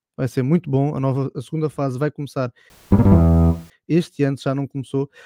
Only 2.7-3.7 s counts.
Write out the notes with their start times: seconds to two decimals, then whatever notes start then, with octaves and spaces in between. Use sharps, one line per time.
2.92 G2
2.99 A#2
3.05 G2
3.12 E2